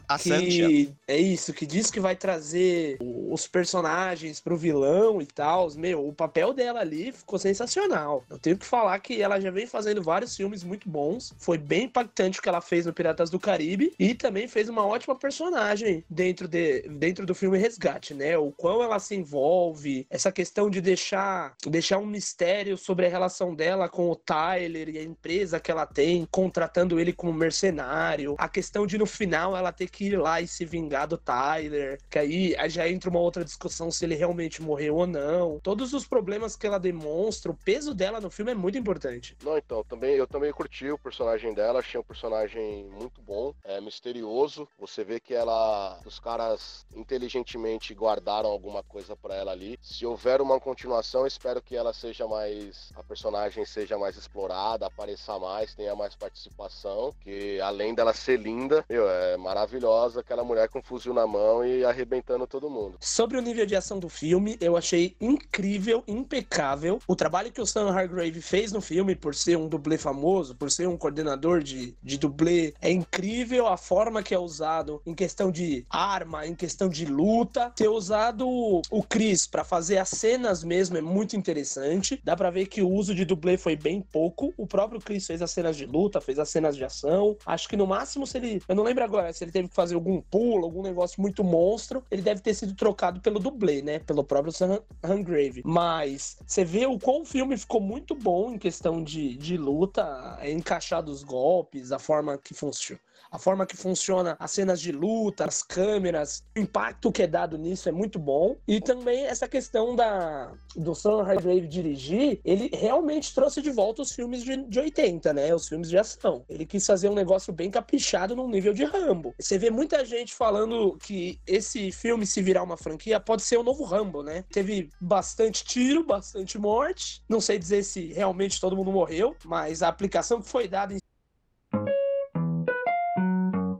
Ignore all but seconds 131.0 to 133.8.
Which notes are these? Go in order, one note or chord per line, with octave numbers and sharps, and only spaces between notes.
G#2
C#5
E2
B4
F5
F#3
F#2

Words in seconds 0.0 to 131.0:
A que Santia. é isso, que diz que vai trazer os personagens pro vilão e tal. Meu, o papel dela ali ficou sensacional. Eu tenho que falar que ela já vem fazendo vários filmes muito bons. Foi bem impactante o que ela fez no Piratas do Caribe. E também fez uma ótima personagem dentro, de, dentro do filme Resgate, né? O quão ela se envolve, essa questão de deixar, deixar um mistério sobre a relação dela com o Tyler e a empresa que ela tem, contratando ele como mercenário, a questão de no final ela ter que ir lá e se vingar do Tyler, que aí já entra uma outra discussão se ele realmente morreu ou não. Todos os problemas que ela demonstra, o peso dela no filme é muito importante. Não, então, também eu também curti o personagem dela, achei um personagem muito bom, é misterioso. Você vê que ela os caras inteligentemente guardaram alguma coisa para ela ali. Se houver uma continuação, espero que ela seja mais a personagem seja mais explorada, apareça mais, tenha mais participação, que além dela ser linda, meu, é maravilhosa, aquela mulher com um fuzil na mão e arrebentando todo mundo. Sobre o nível de ação do filme, eu achei incrível, impecável. O trabalho que o Sam Hargrave fez no filme, por ser um dublê famoso, por ser um coordenador de, de dublê, é incrível a forma que é usado em questão de arma, em questão de luta. Ter usado o Chris para fazer as cenas mesmo é muito interessante. Dá para ver que o uso de dublê foi bem pouco. O próprio Chris fez as cenas de luta, fez as cenas de ação. Acho que no máximo, se ele. Eu não lembro agora se ele teve que fazer algum pulo, algum negócio muito monstro, ele deve ter sido trocado pelo dublê, né? Pelo próprio Sam Hungrave. Mas você vê o quão o filme ficou muito bom em questão de, de luta, é encaixado os golpes, a forma que funciona a forma que funciona as cenas de luta, as câmeras, o impacto que é dado nisso é muito bom. E também essa questão da do Sam Hargrave dirigir, ele realmente trouxe de volta os filmes de, de 80, né? Os filmes de ação. Ele quis fazer um negócio bem caprichado num nível de Rambo. Você vê muita gente falando que esse filme, se virar uma franquia, pode ser o novo Rambo, né? Teve bastante tiro, bastante morte. Não sei dizer se realmente todo mundo morreu, mas a aplicação que foi dada em